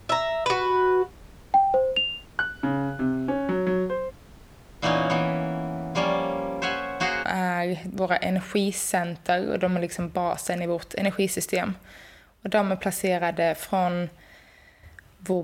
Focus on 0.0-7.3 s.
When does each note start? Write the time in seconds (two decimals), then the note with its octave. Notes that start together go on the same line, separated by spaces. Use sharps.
0.09 E5 A#5
0.46 F#4 B4
1.54 G5
1.74 C5
1.96 F7
2.39 F#6
2.63 C#3
2.99 C3
3.28 C#4
3.49 F#3
3.67 F#3
3.90 C5
4.82 A#2 E3 A#3 B3 C#4 D#4
5.10 E3 A#3 B3
5.95 F3 G3 A#3 C#4 F4
6.62 C5 C#5 E5 F#5 G#5
7.00 A#3 F#4 G#4 C5 F5 F#5